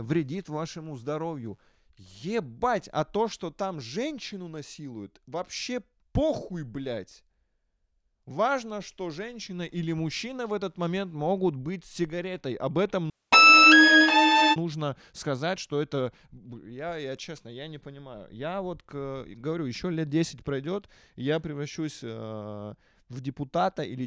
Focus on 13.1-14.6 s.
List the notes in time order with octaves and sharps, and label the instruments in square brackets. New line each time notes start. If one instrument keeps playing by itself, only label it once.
[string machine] D#4 [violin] E6
[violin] G#6
A5